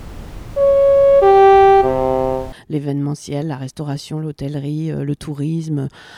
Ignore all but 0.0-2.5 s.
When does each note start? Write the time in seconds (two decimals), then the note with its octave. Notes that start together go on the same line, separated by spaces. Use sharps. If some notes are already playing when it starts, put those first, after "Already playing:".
0.57 C#5
1.22 G4
1.83 C3